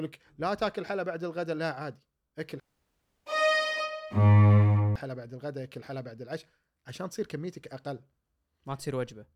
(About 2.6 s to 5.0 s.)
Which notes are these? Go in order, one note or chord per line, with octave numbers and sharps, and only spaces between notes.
D#5
G#2